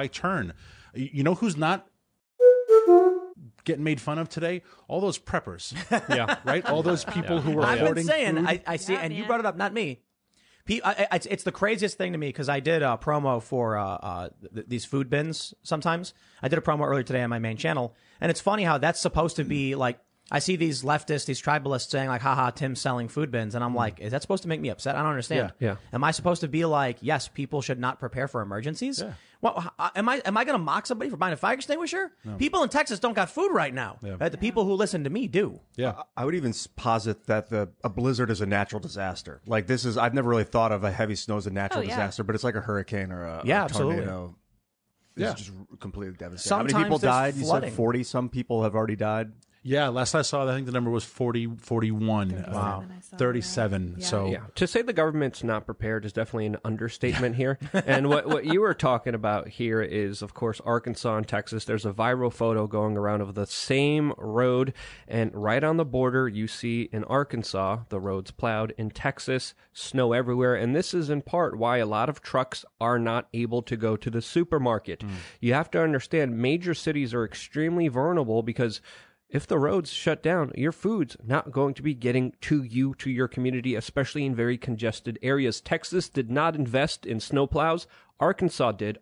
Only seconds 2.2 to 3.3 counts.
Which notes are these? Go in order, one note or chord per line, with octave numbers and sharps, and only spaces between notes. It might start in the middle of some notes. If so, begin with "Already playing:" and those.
B4
A4
F4
F#4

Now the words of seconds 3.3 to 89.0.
getting made fun of today? All those preppers. Yeah. right? All those people who are I've been saying, food. I, I see, Yeah, and you brought it up, not me. I, I, it's, it's the craziest thing to me because I did a promo for uh, uh, th- these food bins. Sometimes. I did a promo earlier today on my main channel, and it's funny how that's supposed to be like I see these leftists, these tribalists saying like, haha, Tim's selling food bins. And I'm mm. like, is that supposed to make me upset? I don't understand. Yeah. Yeah. Am I supposed to be like, yes, people should not prepare for emergencies? Well, uh, am I, am I going to mock somebody for buying a fire extinguisher? People in Texas don't got food right now. Right? The people who listen to me do. Yeah. I would even posit that the a blizzard is a natural disaster. Like this is I've never really thought of a heavy snow as a natural Oh, yeah. disaster, but it's like a hurricane or a, Yeah, a absolutely. tornado. Yeah. It's just completely devastating. How many people there's died? You said 40. Some people have already died. Yeah, last I saw, I think the number was 40, 41. Wow. Uh, saw, 37. yeah. So, Yeah. To say the government's not prepared is definitely an understatement here. and what, what you were talking about here is, of course, Arkansas and Texas. There's a viral photo going around of the same road. And right on the border, you see in Arkansas, the road's plowed. In Texas, snow everywhere. And this is in part why a lot of trucks are not able to go to the supermarket. You have to understand major cities are extremely vulnerable because if the roads shut down, your food's not going to be getting to you, to your community, especially in very congested areas. Texas did not invest in snowplows. Arkansas did.